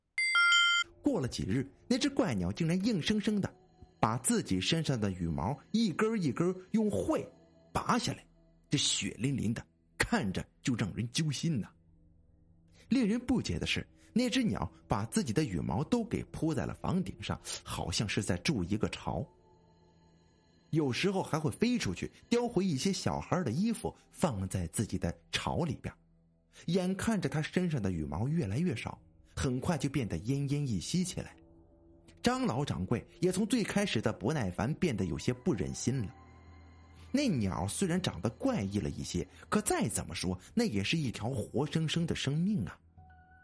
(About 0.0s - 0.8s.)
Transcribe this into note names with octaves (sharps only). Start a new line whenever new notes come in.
C7
F6
G7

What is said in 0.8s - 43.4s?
过了几日，那只怪鸟竟然硬生生的把自己身上的羽毛一根一根用喙拔下来，这血淋淋的，看着就让人揪心呐。令人不解的是。那只鸟把自己的羽毛都给铺在了房顶上，好像是在筑一个巢。有时候还会飞出去，叼回一些小孩的衣服，放在自己的巢里边。眼看着它身上的羽毛越来越少，很快就变得奄奄一息起来。张老掌柜也从最开始的不耐烦变得有些不忍心了。那鸟虽然长得怪异了一些，可再怎么说，那也是一条活生生的生命啊。